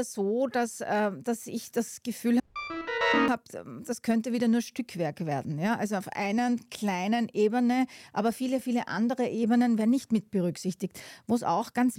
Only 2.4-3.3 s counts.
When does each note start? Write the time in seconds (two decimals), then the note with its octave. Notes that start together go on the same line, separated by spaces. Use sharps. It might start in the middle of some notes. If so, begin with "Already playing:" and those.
2.56 D6
2.70 E4
2.87 A#4 B4
3.01 A#4 B4 C#5 E5 A#5 B5
3.14 A#3 C#4 D#4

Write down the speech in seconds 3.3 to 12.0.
habe, das könnte wieder nur Stückwerk werden. Ja? Also auf einer kleinen Ebene, aber viele, viele andere Ebenen werden nicht mit berücksichtigt. Wo es auch ganz